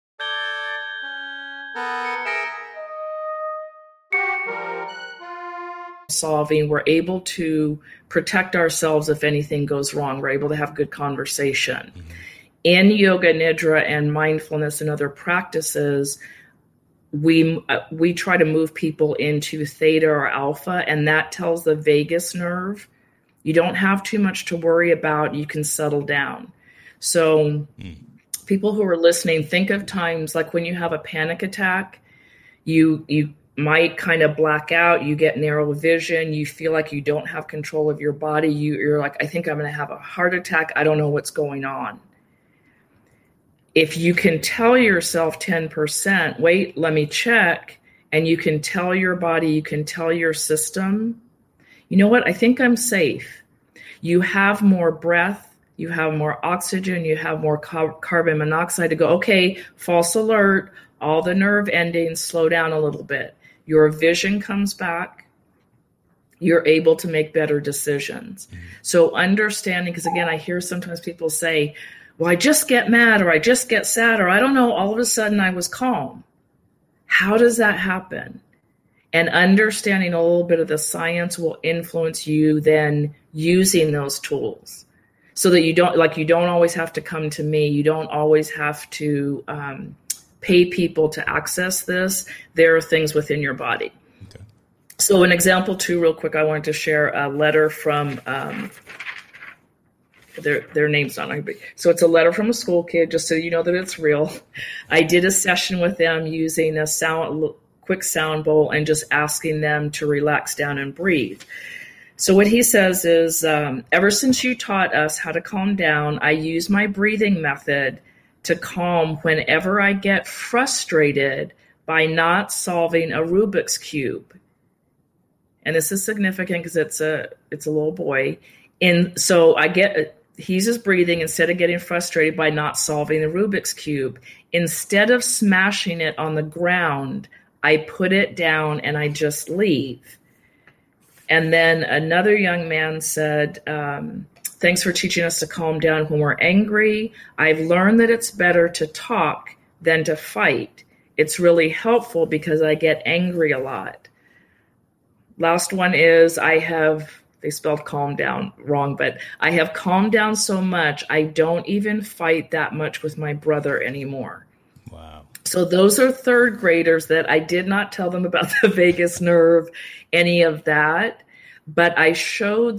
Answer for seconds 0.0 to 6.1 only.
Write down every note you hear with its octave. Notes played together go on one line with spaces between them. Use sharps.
A4 D5 G6 G#6 G7
C#4
B3 A4 A#4
C#7
G#4 A#4 E5 A#6 D7 E7
D#5
F#4 G4 C#7
F3 G3 A#4
F#6
F4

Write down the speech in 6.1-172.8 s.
solving. We're able to protect ourselves if anything goes wrong. We're able to have good conversation. Mm-hmm in yoga nidra and mindfulness and other practices we uh, we try to move people into theta or alpha and that tells the vagus nerve you don't have too much to worry about you can settle down so mm. people who are listening think of times like when you have a panic attack you you might kind of black out you get narrow vision you feel like you don't have control of your body you, you're like i think i'm going to have a heart attack i don't know what's going on if you can tell yourself 10%, wait, let me check, and you can tell your body, you can tell your system, you know what, I think I'm safe. You have more breath, you have more oxygen, you have more car- carbon monoxide to go, okay, false alert, all the nerve endings slow down a little bit. Your vision comes back. You're able to make better decisions. Mm-hmm. So, understanding, because again, I hear sometimes people say, well, I just get mad or I just get sad or I don't know, all of a sudden I was calm. How does that happen? And understanding a little bit of the science will influence you then using those tools so that you don't like you don't always have to come to me you don't always have to um, pay people to access this there are things within your body okay. so an example too real quick i wanted to share a letter from um, their their names on it. So it's a letter from a school kid, just so you know that it's real. I did a session with them using a sound quick sound bowl and just asking them to relax down and breathe. So what he says is, um, ever since you taught us how to calm down, I use my breathing method to calm whenever I get frustrated by not solving a Rubik's cube. And this is significant because it's a it's a little boy. And so I get he's just breathing instead of getting frustrated by not solving the Rubik's Cube. Instead of smashing it on the ground, I put it down and I just leave. And then another young man said, um, Thanks for teaching us to calm down when we're angry. I've learned that it's better to talk than to fight. It's really helpful because I get angry a lot. Last one is I have they spelled calm down wrong, but I have calmed down so much, I don't even fight that much with my brother anymore. Wow. So those are third graders that I did not tell them about the vagus nerve, any of that, but I showed